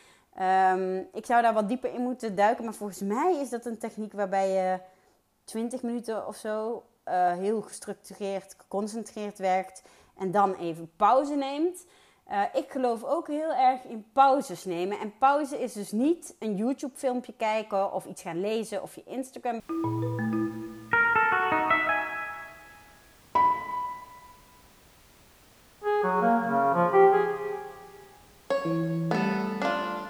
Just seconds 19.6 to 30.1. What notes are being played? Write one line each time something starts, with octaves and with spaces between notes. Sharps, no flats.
E4
A#2
B4
A3
E4
A#4
A4
F#4
D#4
E5
G#5
B5
G#4
F#3
A#3
C#3
F3
G4
G#4
C#5
E3
G3 A3 B3 A4
D4 F4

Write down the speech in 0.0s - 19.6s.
Um, ik zou daar wat dieper in moeten duiken, maar volgens mij is dat een techniek waarbij je 20 minuten of zo uh, heel gestructureerd, geconcentreerd werkt en dan even pauze neemt. Uh, ik geloof ook heel erg in pauzes nemen. En pauze is dus niet een YouTube-filmpje kijken of iets gaan lezen of je Instagram